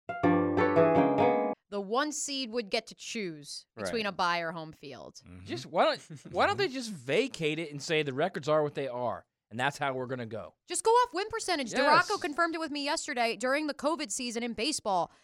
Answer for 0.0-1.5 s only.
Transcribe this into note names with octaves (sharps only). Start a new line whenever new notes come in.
F5
G2 F3 G3 D5
G4 A4 B4 C#5
E3 G#4
C#3 G#3 A#3 G5
G#3 A#3 B3